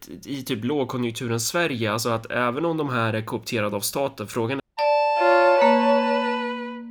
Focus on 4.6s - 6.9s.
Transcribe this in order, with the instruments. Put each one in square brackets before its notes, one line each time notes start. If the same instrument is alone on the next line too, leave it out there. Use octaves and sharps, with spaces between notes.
[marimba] D5 [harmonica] A5
[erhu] F4 [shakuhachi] C#5
[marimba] A#3 [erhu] B4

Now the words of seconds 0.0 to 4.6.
i typ lågkonjunkturens Sverige, alltså att även om de här är koopterade av staten, frågan